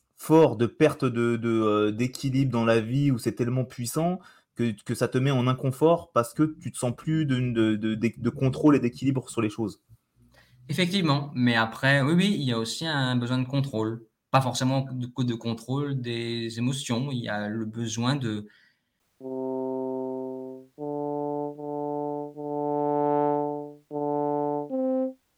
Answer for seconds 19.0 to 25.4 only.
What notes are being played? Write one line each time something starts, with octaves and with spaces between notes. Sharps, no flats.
C3
D3
D3
D3
D3
C4